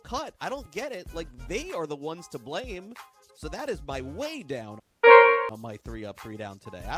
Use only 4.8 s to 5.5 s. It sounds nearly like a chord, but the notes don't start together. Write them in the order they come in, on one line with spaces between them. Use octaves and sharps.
A#4 C#5 C5